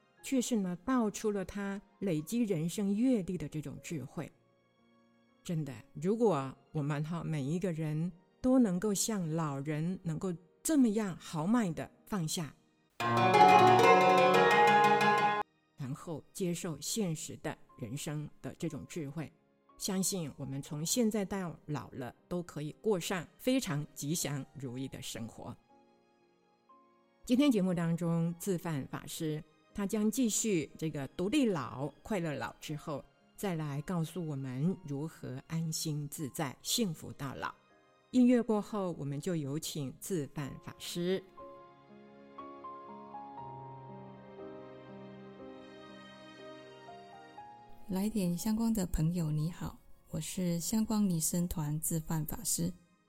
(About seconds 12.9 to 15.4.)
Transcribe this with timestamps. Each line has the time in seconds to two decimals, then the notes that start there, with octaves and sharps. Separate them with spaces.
13.00 A#2
13.17 F#3
13.34 F#3 G#4
13.41 F#4
13.48 A#2 G#4
13.59 F#4
13.67 F#3
13.79 A#4
13.83 F#3 C5
14.01 F#3
14.09 C5
14.18 F#3
14.34 G#3 A#4
14.51 G#3
14.67 G#3
14.84 G#3
15.01 G#3
15.18 G#3